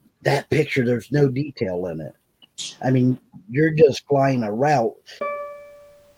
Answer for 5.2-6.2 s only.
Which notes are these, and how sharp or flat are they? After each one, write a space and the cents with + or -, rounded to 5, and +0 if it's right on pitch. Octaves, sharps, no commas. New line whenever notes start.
D5 -20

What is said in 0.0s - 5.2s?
that picture, there's no detail in it. I mean, you're just flying a route.